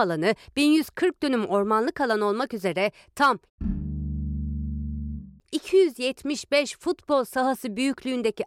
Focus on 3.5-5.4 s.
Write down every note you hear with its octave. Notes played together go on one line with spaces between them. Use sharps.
D2 G3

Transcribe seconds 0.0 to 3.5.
alanı, 1140 dönüm ormanlık alan olmak üzere tam